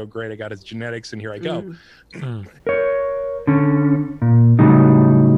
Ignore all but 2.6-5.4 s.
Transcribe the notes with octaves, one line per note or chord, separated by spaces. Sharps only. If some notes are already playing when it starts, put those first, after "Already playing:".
A#4 C#5
D3 C#4
A#2
A2 C#3 F#3 G3 D#4